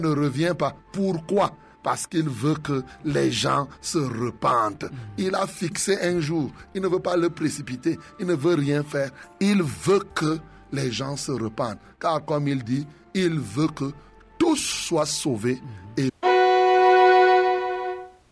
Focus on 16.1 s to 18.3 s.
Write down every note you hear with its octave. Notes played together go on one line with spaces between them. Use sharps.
F#4 B4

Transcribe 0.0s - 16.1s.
ne revient pas. Pourquoi? Parce qu'il veut que les gens se repentent. Il a fixé un jour. Il ne veut pas le précipiter. Il ne veut rien faire. Il veut que les gens se repentent. Car comme il dit, il veut que tous soient sauvés et